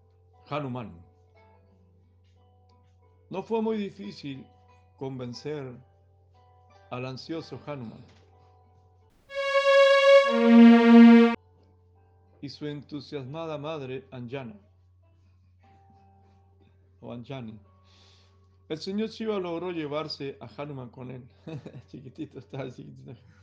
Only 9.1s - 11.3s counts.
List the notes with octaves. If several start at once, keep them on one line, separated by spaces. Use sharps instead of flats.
C#5
A#3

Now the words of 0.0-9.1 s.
Hanuman. No fue muy difícil convencer al ansioso Hanuman